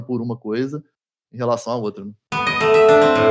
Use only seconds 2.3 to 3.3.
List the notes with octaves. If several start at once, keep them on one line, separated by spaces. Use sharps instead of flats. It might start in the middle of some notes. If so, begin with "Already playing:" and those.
B3
D#5
A3
E5
D4
C4
A2